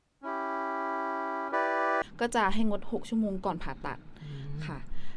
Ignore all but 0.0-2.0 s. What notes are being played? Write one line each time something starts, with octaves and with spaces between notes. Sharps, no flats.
C#4 E4 G4
E4 G4 B4 D5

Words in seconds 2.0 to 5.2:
ก็จะให้งด 6 ชั่วโมงก่อนผ่าตัด ค่ะ